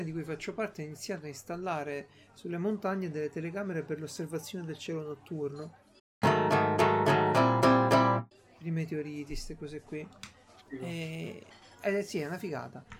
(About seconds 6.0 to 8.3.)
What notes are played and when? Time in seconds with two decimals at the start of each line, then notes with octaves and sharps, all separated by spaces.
6.23 G#2 D#3 F#3 A3
6.51 G#2 D#3 F#3 A3
6.79 G#2 D#3 F#3 A3
7.06 G#2 D#3 F#3 A3
7.35 A#2 G3 C4 E4
7.63 A#2 G3 C4 E4
7.91 A#2 G3 C4 E4